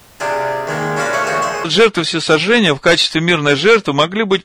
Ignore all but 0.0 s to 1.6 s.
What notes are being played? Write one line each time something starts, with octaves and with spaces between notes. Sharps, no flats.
C3 D4 F4 G#4
D#3 G#3 A#3
C#4 D4 F4 F#4 F5 B5
A3 G#4 A4 C#5 E5
D#2 F3 F#4 C#6 D#6
G#4 E5 C6